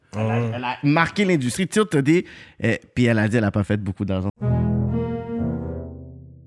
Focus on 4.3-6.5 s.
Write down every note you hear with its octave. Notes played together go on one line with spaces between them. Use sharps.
E2 B2 G#3
A#3
E2 C3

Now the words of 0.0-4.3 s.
Elle a, elle a marqué l'industrie. Till Today, eh, puis elle a dit qu'elle n'a pas fait beaucoup d'argent.